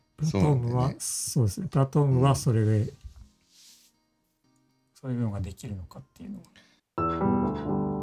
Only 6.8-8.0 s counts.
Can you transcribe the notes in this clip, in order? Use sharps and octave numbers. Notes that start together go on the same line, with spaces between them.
E2 E6
B2 G3
D2
D3 G3